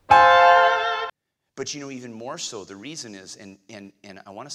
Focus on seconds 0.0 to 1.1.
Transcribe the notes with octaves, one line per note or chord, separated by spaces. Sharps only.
A4 C5 F5 G#5